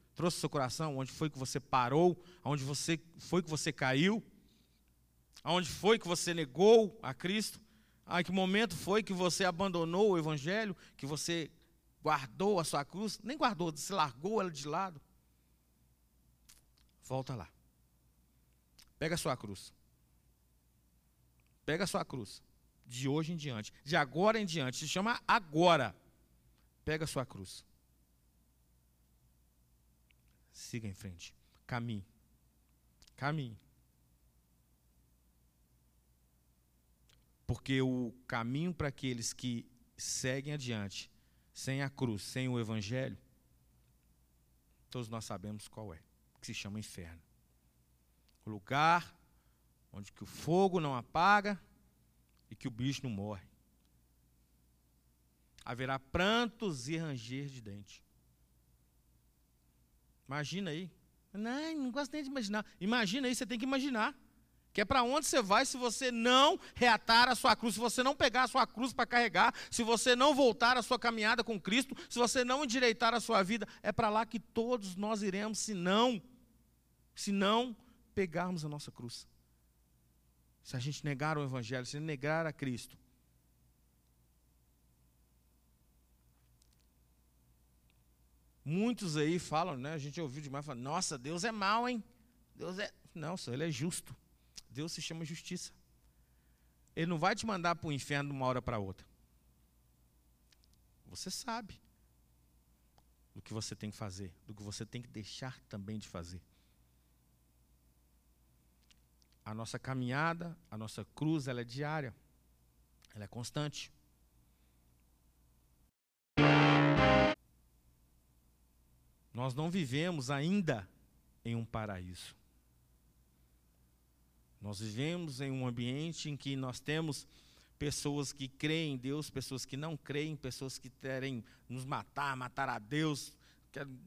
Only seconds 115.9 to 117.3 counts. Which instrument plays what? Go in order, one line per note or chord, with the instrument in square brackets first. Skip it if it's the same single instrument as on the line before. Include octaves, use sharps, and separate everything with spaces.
[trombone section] C#2 [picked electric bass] D3 [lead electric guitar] A#3 G4
[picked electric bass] C2 [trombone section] G#3 C4 [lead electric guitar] D4 D#4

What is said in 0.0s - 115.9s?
Trouxe seu coração onde foi que você parou, onde você foi que você caiu, aonde foi que você negou a Cristo, a que momento foi que você abandonou o evangelho, que você guardou a sua cruz, nem guardou, você largou ela de lado. Volta lá. Pega a sua cruz. Pega a sua cruz. De hoje em diante, de agora em diante, se chama agora. Pega a sua cruz siga em frente. Caminhe. Caminhe. Porque o caminho para aqueles que seguem adiante, sem a cruz, sem o evangelho, todos nós sabemos qual é, que se chama inferno. O lugar onde que o fogo não apaga e que o bicho não morre. Haverá prantos e ranger de dente. Imagina aí. Não, não gosto nem de imaginar. Imagina aí, você tem que imaginar. Que é para onde você vai se você não reatar a sua cruz, se você não pegar a sua cruz para carregar, se você não voltar a sua caminhada com Cristo, se você não endireitar a sua vida, é para lá que todos nós iremos, se não, se não pegarmos a nossa cruz. Se a gente negar o Evangelho, se negar a Cristo, Muitos aí falam, né? A gente ouviu demais, falam, nossa, Deus é mau, hein? Deus é. Não, só ele é justo. Deus se chama justiça. Ele não vai te mandar para o inferno de uma hora para outra. Você sabe do que você tem que fazer, do que você tem que deixar também de fazer a nossa caminhada, a nossa cruz, ela é diária, ela é constante.